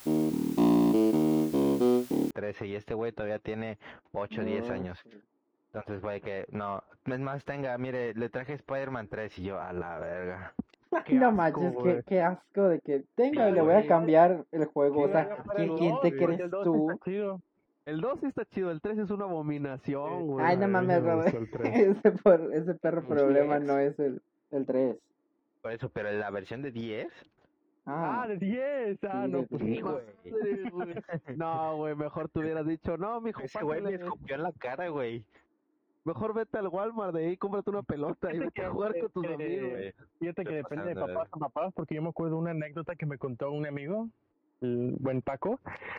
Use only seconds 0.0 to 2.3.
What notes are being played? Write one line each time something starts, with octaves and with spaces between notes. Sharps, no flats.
D#2
D#1
A#1
A2
D#2
C#2
B2
D1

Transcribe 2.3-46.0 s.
13 y este güey todavía tiene 8 o 10 No, años. Entonces, güey, que no, es más, tenga, mire, le traje Spider-Man 3 y yo, a la verga. Qué no asco, manches, qué, qué asco de que tenga, Sí, le voy a cambiar el juego. O sea, ¿quién, el quién dos, te crees el tú? está chido. El 2 sí está chido, el 3 es una abominación, güey. Ay, no mames, me Robert. el. Ese, por, ese perro Un problema 10. no es el, el 3. Por eso, pero la versión de 10, Ah, Ah, de 10. Ah, Sí, no, pues 10. sí, Madre, güey. No, güey, mejor te hubieras dicho, no, mijo, ese güey me escupió en la cara, güey. Mejor vete al Walmart de ahí, cómprate una pelota y vete a jugar con tus amigos. güey. Fíjate que depende de papás a papás, porque yo me acuerdo de una anécdota que me contó un amigo, el buen Paco,